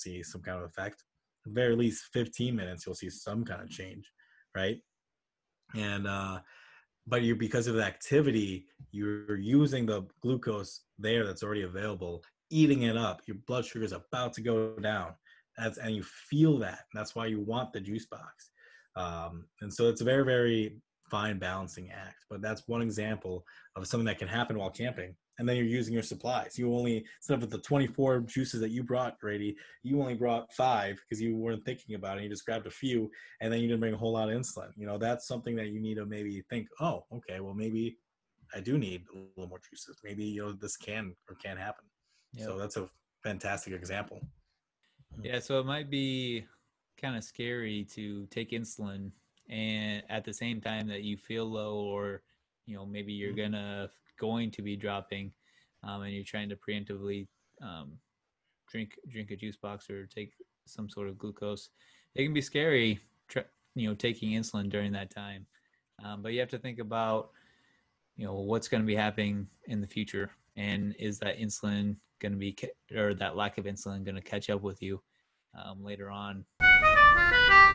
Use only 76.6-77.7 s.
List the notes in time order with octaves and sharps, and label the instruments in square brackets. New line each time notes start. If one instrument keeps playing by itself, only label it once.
[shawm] F#5
D#5
D5
F4
B4
G4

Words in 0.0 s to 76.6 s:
see some kind of effect. At the very least 15 minutes, you'll see some kind of change, right? And uh, but you because of the activity you're using the glucose there that's already available eating it up your blood sugar is about to go down. That's and you feel that. That's why you want the juice box. Um, and so it's a very very fine balancing act. But that's one example of something that can happen while camping and then you're using your supplies. You only instead of the 24 juices that you brought, Grady, you only brought five because you weren't thinking about it. You just grabbed a few, and then you didn't bring a whole lot of insulin. You know, that's something that you need to maybe think. Oh, okay, well maybe I do need a little more juices. Maybe you know this can or can't happen. Yep. So that's a fantastic example. Yeah, so it might be kind of scary to take insulin and at the same time that you feel low or you know maybe you're mm-hmm. gonna going to be dropping, um, and you're trying to preemptively um, drink drink a juice box or take some sort of glucose, it can be scary. You know, taking insulin during that time, um, but you have to think about you know what's going to be happening in the future, and is that insulin going to be or that lack of insulin going to catch up with you um, later on?